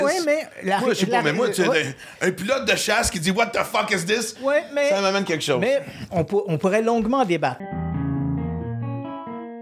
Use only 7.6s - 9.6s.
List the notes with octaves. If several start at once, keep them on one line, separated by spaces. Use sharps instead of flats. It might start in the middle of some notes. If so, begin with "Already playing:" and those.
Already playing: G3
E2
C#3
E2
A#3
A#2
C#4
E4
A#3